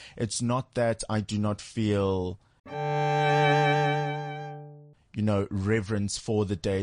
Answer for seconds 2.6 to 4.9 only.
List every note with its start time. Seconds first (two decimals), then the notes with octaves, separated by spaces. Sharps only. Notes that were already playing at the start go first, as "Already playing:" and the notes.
2.70 D3 G5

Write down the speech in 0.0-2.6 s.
It's not that I do not feel